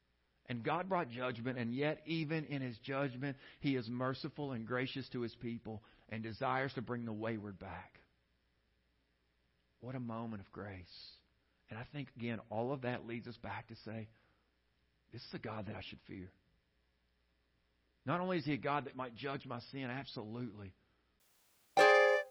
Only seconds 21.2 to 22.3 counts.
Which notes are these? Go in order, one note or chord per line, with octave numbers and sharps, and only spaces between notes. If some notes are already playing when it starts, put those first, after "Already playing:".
G#4 C5 D5 G5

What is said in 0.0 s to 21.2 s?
And God brought judgment, and yet, even in his judgment, he is merciful and gracious to his people and desires to bring the wayward back. What a moment of grace. And I think, again, all of that leads us back to say, this is a God that I should fear. Not only is he a God that might judge my sin, absolutely,